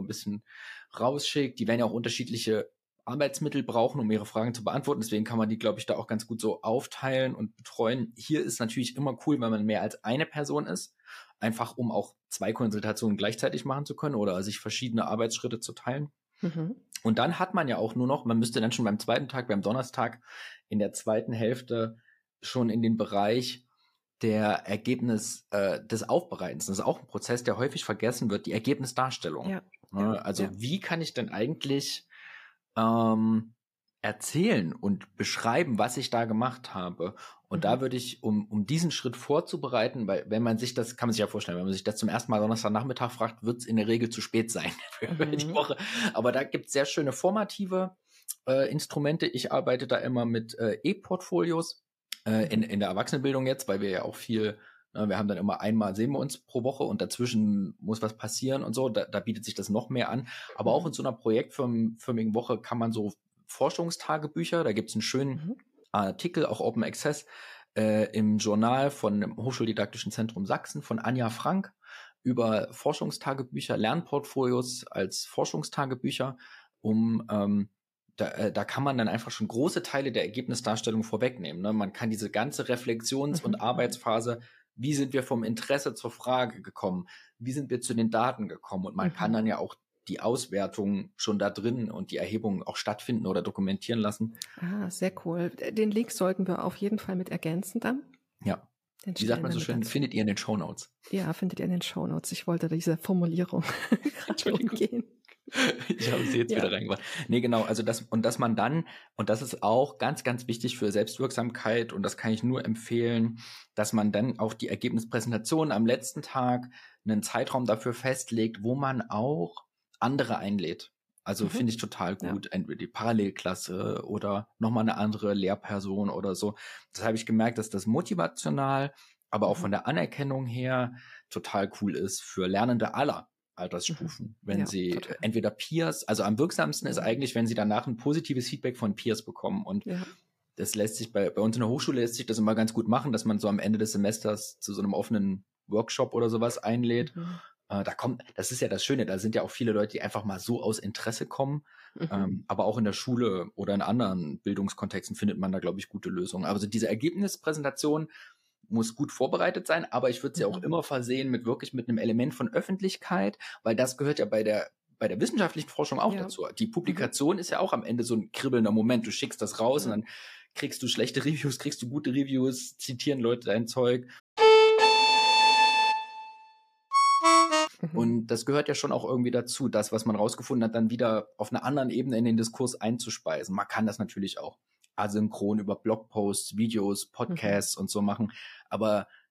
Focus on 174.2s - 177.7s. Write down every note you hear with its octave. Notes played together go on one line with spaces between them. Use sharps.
A4
A5
C#6
E4 C#6
D#4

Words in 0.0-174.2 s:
ein bisschen rausschickt. Die werden ja auch unterschiedliche Arbeitsmittel brauchen, um ihre Fragen zu beantworten. Deswegen kann man die, glaube ich, da auch ganz gut so aufteilen und betreuen. Hier ist natürlich immer cool, wenn man mehr als eine Person ist. Einfach um auch zwei Konsultationen gleichzeitig machen zu können oder sich verschiedene Arbeitsschritte zu teilen. Mhm. Und dann hat man ja auch nur noch, man müsste dann schon beim zweiten Tag, beim Donnerstag, in der zweiten Hälfte schon in den Bereich der Ergebnis äh, des Aufbereitens. Das ist auch ein Prozess, der häufig vergessen wird, die Ergebnisdarstellung. Ja, ja, also ja. wie kann ich denn eigentlich ähm, erzählen und beschreiben, was ich da gemacht habe. Und mhm. da würde ich, um, um diesen Schritt vorzubereiten, weil wenn man sich das, kann man sich ja vorstellen, wenn man sich das zum ersten Mal Donnerstagnachmittag fragt, wird es in der Regel zu spät sein für mhm. die Woche. Aber da gibt es sehr schöne formative äh, Instrumente. Ich arbeite da immer mit äh, E-Portfolios äh, in, in der Erwachsenenbildung jetzt, weil wir ja auch viel ne, wir haben dann immer einmal sehen wir uns pro Woche und dazwischen muss was passieren und so. Da, da bietet sich das noch mehr an. Aber auch mhm. in so einer projektförmigen Woche kann man so Forschungstagebücher. Da gibt es einen schönen mhm. Artikel, auch Open Access, äh, im Journal von dem Hochschuldidaktischen Zentrum Sachsen von Anja Frank über Forschungstagebücher, Lernportfolios als Forschungstagebücher, um ähm, da, äh, da kann man dann einfach schon große Teile der Ergebnisdarstellung vorwegnehmen. Ne? Man kann diese ganze Reflexions- und mhm. Arbeitsphase, wie sind wir vom Interesse zur Frage gekommen, wie sind wir zu den Daten gekommen und man mhm. kann dann ja auch die Auswertung schon da drin und die Erhebungen auch stattfinden oder dokumentieren lassen. Ah, sehr cool. Den Link sollten wir auf jeden Fall mit ergänzen dann. Ja. Wie sagt man so schön, dazu. findet ihr in den Show Notes. Ja, findet ihr in den Show Notes. Ich wollte diese Formulierung gerade umgehen. ich habe sie jetzt ja. wieder reingebracht. Nee, genau, also das, und dass man dann, und das ist auch ganz, ganz wichtig für Selbstwirksamkeit, und das kann ich nur empfehlen, dass man dann auch die Ergebnispräsentation am letzten Tag einen Zeitraum dafür festlegt, wo man auch andere einlädt. Also mhm. finde ich total gut, ja. entweder die Parallelklasse oder nochmal eine andere Lehrperson oder so. Das habe ich gemerkt, dass das motivational, aber auch mhm. von der Anerkennung her total cool ist für Lernende aller Altersstufen. Mhm. Wenn ja, sie total. entweder Peers, also am wirksamsten ist eigentlich, wenn sie danach ein positives Feedback von Peers bekommen und ja. Das lässt sich bei, bei uns in der Hochschule lässt sich das immer ganz gut machen, dass man so am Ende des Semesters zu so einem offenen Workshop oder sowas einlädt. Mhm. Äh, da kommt, das ist ja das Schöne, da sind ja auch viele Leute, die einfach mal so aus Interesse kommen. Mhm. Ähm, aber auch in der Schule oder in anderen Bildungskontexten findet man da, glaube ich, gute Lösungen. Also diese Ergebnispräsentation muss gut vorbereitet sein, aber ich würde sie mhm. auch immer versehen mit wirklich mit einem Element von Öffentlichkeit, weil das gehört ja bei der bei der wissenschaftlichen Forschung auch ja. dazu. Die Publikation mhm. ist ja auch am Ende so ein kribbelnder Moment. Du schickst das raus ja. und dann kriegst du schlechte Reviews, kriegst du gute Reviews, zitieren Leute dein Zeug.